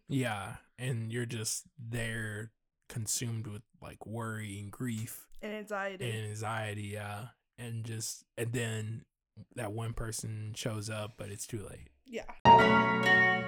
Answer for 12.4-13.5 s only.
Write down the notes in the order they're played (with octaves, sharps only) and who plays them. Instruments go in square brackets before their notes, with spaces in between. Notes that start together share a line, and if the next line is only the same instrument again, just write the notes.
[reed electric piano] B2 F#3 A3 [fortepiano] A#5
[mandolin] C#4 B4 C#5
F#4 C#5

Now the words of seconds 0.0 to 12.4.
Yeah, and you're just there consumed with like worry and grief And anxiety. and anxiety. Yeah, and just and then that one person shows up, but it's too late. yeah.